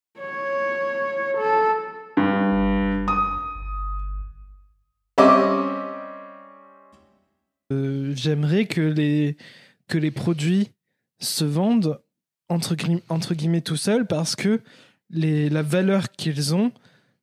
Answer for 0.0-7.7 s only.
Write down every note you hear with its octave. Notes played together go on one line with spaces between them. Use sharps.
C#5
A4
G2
G1
F#1
D#6
G1
G3 C4 C#4 D#5 E5 D6